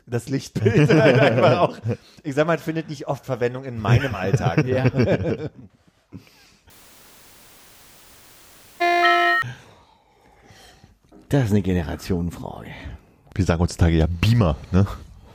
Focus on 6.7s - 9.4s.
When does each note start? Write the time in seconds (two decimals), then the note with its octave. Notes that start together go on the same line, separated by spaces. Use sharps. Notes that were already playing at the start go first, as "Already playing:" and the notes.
8.81 F4
9.03 E6 A#6 G7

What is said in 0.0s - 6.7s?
das Lichtbild halt einfach auch. Ich sag mal, findet nicht oft Verwendung in meinem Alltag. Ja.